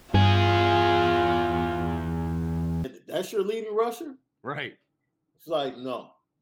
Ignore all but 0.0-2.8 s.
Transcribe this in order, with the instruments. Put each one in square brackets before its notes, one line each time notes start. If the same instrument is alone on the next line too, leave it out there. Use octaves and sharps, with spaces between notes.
[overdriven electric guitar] E2 G#4 [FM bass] G2 [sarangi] F4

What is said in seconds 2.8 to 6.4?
And that's your leading rusher? Right. It's like, no.